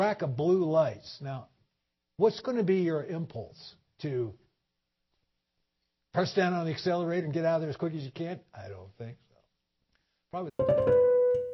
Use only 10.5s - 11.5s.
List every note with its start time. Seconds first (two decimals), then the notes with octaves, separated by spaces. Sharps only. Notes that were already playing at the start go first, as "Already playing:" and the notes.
10.59 C5
10.69 D5
10.78 C5
10.87 B4